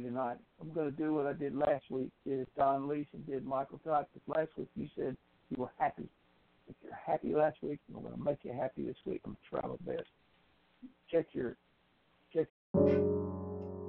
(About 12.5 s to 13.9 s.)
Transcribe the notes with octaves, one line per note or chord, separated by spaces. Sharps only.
F#2 C#3 G#3 D4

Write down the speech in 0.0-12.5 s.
tonight. I'm going to do what I did last week. Did Dawn Leas and did Michael Todd. Last week you said you were happy. If you're happy last week, I'm going to make you happy this week. I'm going to try my best. Check your check